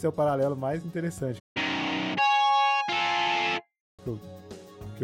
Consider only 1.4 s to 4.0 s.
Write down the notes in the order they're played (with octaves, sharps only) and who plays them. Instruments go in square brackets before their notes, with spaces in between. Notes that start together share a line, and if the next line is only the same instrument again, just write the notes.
[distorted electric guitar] F#2 D#3
[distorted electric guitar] C#5 [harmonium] G#5
[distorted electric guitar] F4 A4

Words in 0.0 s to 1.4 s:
é o paralelo mais interessante